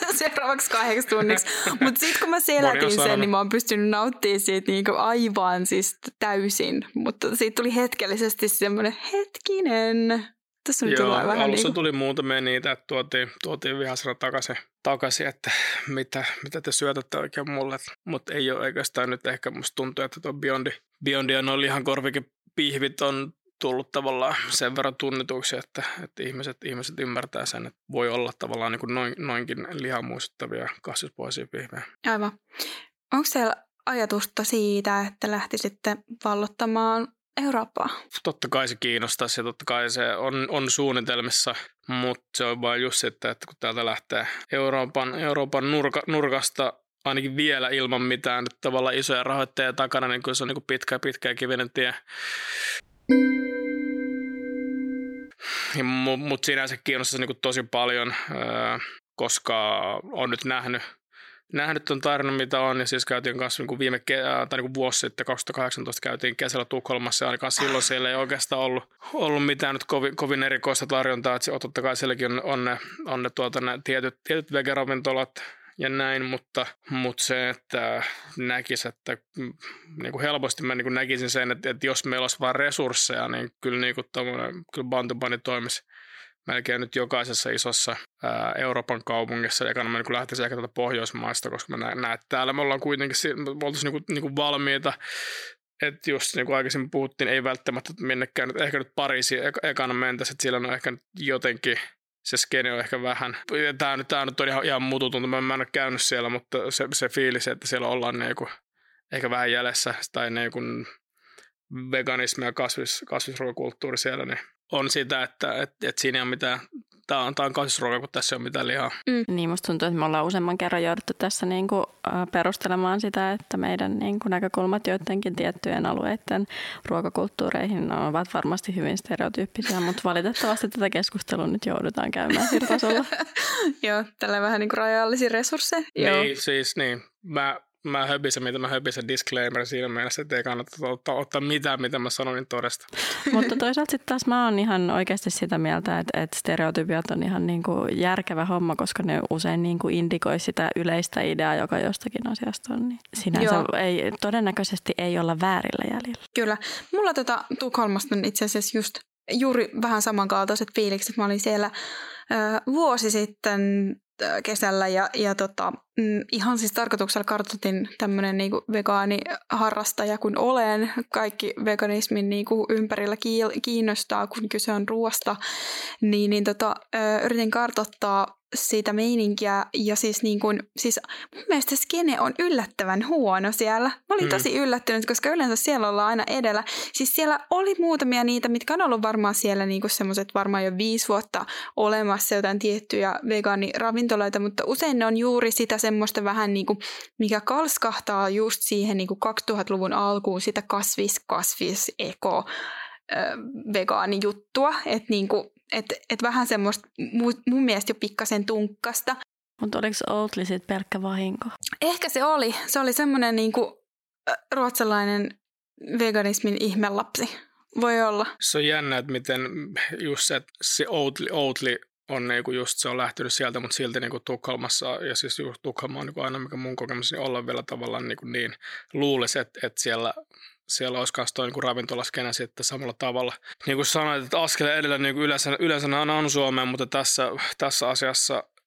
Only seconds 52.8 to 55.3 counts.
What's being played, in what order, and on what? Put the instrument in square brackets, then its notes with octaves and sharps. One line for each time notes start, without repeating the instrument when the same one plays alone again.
[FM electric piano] C4 D4 B4 G6 C7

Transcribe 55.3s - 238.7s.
Mutta sinänsä kiinnostaa niin tosi paljon, koska on nyt nähnyt, nähnyt tuon tarinan, mitä on, ja siis käytiin kanssa niin viime ke- tai niin vuosi sitten, 2018 käytiin kesällä Tukholmassa, ja ainakaan silloin siellä ei oikeastaan ollut, ollut mitään nyt kovin, kovin erikoista tarjontaa, että totta kai sielläkin on, on ne, on ne, tuota, ne tietyt, tietyt vegeravintolat, ja näin, mutta, mutta se, että näkisi, että niin kuin helposti mä niin kuin näkisin sen, että, että jos meillä olisi vain resursseja, niin kyllä, niin kuin kyllä Bantubani toimisi melkein nyt jokaisessa isossa ää, Euroopan kaupungissa, ja mä niin lähtisi ehkä tätä Pohjoismaista, koska mä näen, että täällä me ollaan kuitenkin, me oltaisiin niin kuin, niin kuin valmiita. Että just niin kuin aikaisemmin puhuttiin, ei välttämättä minnekään, ehkä nyt Pariisiin ekana mentäisiin, että siellä on ehkä jotenkin se skene on ehkä vähän, tämä nyt, tämä nyt on ihan, ihan mututunut, mä en ole käynyt siellä, mutta se, se fiilis, että siellä ollaan niinku, ehkä vähän jäljessä tai niinku veganismi ja kasvis, kasvisruokakulttuuri siellä, niin on sitä, että et, et siinä ei ole mitään tämä on, tää on kasvisruoka, kun tässä ei ole mitään lihaa. Mm. Niin, musta tuntuu, että me ollaan useamman kerran jouduttu tässä niin kuin, äh, perustelemaan sitä, että meidän niin kuin, näkökulmat joidenkin tiettyjen alueiden ruokakulttuureihin ovat varmasti hyvin stereotyyppisiä, mutta valitettavasti tätä keskustelua nyt joudutaan käymään sillä tasolla. Joo, tällä vähän niin kuin rajallisia resursseja. Niin, siis niin. Mä mä höpisen, mitä mä höpisen disclaimer siinä mielessä, että ei kannata ottaa, ottaa mitään, mitä mä sanoin niin todesta. Mutta toisaalta sitten taas mä oon ihan oikeasti sitä mieltä, että, että stereotypiat on ihan niin kuin järkevä homma, koska ne usein niin kuin indikoi sitä yleistä ideaa, joka jostakin asiasta on. Niin sinänsä ei, todennäköisesti ei olla väärillä jäljellä. Kyllä. Mulla tota Tukholmasta on itse asiassa just juuri vähän samankaltaiset fiilikset. Mä olin siellä ö, vuosi sitten kesällä ja, ja tota, mm, ihan siis tarkoituksella kartoitin tämmöinen niinku vegaaniharrastaja kun olen. Kaikki veganismin niinku ympärillä kiinnostaa, kun kyse on ruoasta. Niin, niin tota, yritin kartoittaa siitä meininkiä ja siis niin kuin, siis mun mielestä skene on yllättävän huono siellä. Mä olin mm. tosi yllättynyt, koska yleensä siellä ollaan aina edellä. Siis siellä oli muutamia niitä, mitkä on ollut varmaan siellä niin kuin semmoiset varmaan jo viisi vuotta olemassa jotain tiettyjä vegaaniravintoloita, mutta usein ne on juuri sitä semmoista vähän niin kuin, mikä kalskahtaa just siihen niin kuin 2000-luvun alkuun sitä kasvis, kasvis, eko, vegaanijuttua, että niinku, et, et vähän semmoista mun mielestä jo pikkasen tunkkasta. Mutta oliko Oatly sitten pelkkä vahinko? Ehkä se oli. Se oli semmoinen niinku, ruotsalainen veganismin ihmelapsi. Voi olla. Se on jännä, että miten just se, että se Oatly, Oatly on niinku just se on lähtenyt sieltä, mutta silti niinku Tukholmassa, ja siis just Tukholma on niinku aina mikä mun kokemus, niin olla vielä tavallaan niinku niin luulisi, että, että siellä siellä olisi myös tuo niin ravintolaskene sitten samalla tavalla. Niin kuin sanoit, että askel edellä niin kuin yleensä, yleensä on Suomeen, mutta tässä, tässä asiassa